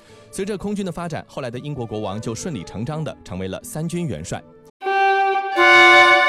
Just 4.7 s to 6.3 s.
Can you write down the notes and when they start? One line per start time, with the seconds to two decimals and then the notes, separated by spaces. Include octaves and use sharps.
4.83 G4
5.56 F4 D5 F#5